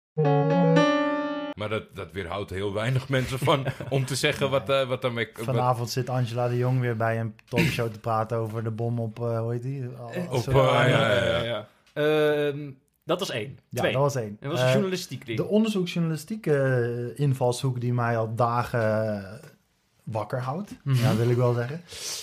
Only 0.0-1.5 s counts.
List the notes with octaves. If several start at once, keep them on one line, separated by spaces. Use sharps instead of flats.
D#3
D3 C#4
D#3
F3 C#4
E3
D4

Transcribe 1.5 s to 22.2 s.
Maar dat, dat weerhoudt heel weinig mensen van om te zeggen wat, eh, wat daarmee... wat- Vanavond zit Angela de Jong weer bij een talkshow te praten over de bom op, eh, hoe heet die? Op, eh, ja, ja, ja. Ehm, dat was één. Ja, Twee. dat was één. Dat was Eh, een journalistiek ding. De onderzoeksjournalistieke eh, invalshoek die mij al dagen eh, wakker houdt, Mhm. ja, wil ik wel zeggen,